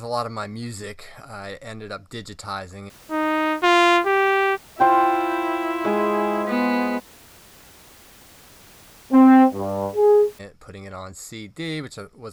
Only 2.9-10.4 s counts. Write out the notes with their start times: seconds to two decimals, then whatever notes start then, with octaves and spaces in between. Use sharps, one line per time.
3.11 D#4
3.63 F4
4.06 G4
4.80 E4 F4 C5 G5
5.85 G#3 G#4
6.47 B3
9.13 C4
9.53 G2
9.95 G#4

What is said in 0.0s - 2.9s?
a lot of my music. I ended up digitizing